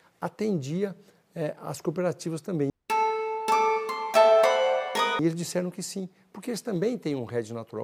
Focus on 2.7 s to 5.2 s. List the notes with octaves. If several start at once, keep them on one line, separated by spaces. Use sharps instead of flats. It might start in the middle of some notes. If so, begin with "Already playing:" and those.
A4
A4 D6
C6
A4 E5 G5
C5 D5 F#5 B5
A#4 B4 D#6